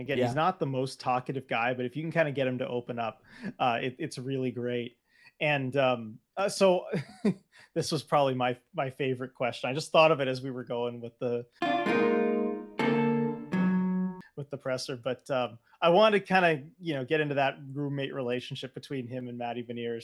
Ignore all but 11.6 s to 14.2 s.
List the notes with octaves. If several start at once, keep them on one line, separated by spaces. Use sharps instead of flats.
D4 F4
G#3 A#3 D#4 F4 A#4
D3 A#3 A4
F#3